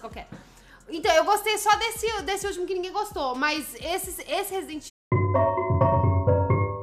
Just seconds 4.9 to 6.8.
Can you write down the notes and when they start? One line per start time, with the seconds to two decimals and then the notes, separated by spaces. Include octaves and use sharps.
5.12 G2 F#4
5.34 C#5 E5 A#5 C#6
5.57 F#4
5.70 F#2
5.81 G2 C#5 E5 A#5 C#6
5.92 F#2
6.03 F#2 G4
6.27 F#2 B4 D5 A#5
6.50 G2 G4